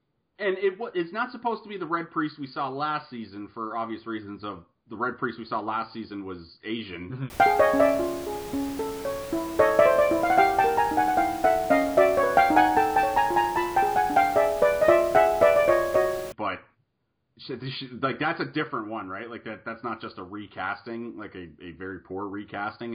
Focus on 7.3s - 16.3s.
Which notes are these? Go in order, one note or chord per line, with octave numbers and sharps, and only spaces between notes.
F5 G5
G#4
C#5 D#5
C#4
D5 E5
F4
G#4
C#4
A4
C#5
E4
A4 C#5 D#5
D5 E5
C5
D5
E4
F5
F#5
G4 F5 G5
G5 A5
A#4
G#5 A#5
D#4
F#5 G#5
F#5
E4 F5 G5
A4 E5 F#5
C#4 D#5 F5
F#4 D5 E5
C#5
B4
F5 G5
D#4
F#5 G#5
A4 G5 A5
G5 A5
C#5
G#5 A#5
F4
G#5 A#5
F4 A5 B5
G5 A5
G#4
F#5 G#5
D4
F5 G5
G#4 D5 E5
B4 D5
D#5
F4 D5 E5
G#4 E5 F#5
B4 D5 E5
D5
F4 C#5 D#5
F#4 C#5 D#5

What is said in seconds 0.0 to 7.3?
and it it's not supposed to be the red priest we saw last season for obvious reasons. Of the red priest we saw last season was Asian, Mm-hmm.